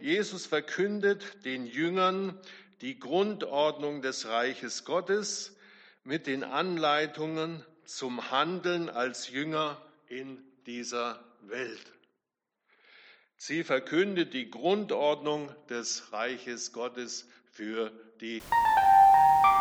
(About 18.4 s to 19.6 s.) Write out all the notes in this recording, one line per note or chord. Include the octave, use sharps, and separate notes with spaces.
A#5
A5
G5
A#5
D6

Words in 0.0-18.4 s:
Jesus verkündet den Jüngern die Grundordnung des Reiches Gottes mit den Anleitungen zum Handeln als Jünger in dieser Welt. Sie verkündet die Grundordnung des Reiches Gottes für die